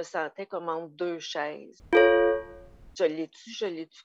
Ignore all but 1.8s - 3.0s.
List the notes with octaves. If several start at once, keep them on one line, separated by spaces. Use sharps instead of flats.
F4 A4 C#5